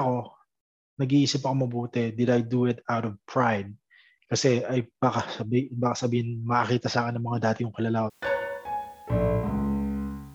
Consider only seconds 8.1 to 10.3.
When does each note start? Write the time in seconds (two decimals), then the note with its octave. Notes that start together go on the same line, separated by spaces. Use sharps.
8.22 B4 C#5 A#5 A6
8.65 G#5
9.07 A#1 A4
9.43 C#2